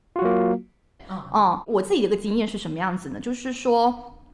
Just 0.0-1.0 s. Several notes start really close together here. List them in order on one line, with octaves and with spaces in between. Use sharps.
F4 F#4 F#3 A#3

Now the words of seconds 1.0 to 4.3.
嗯，我自己的一个经验是什么样子呢？就是说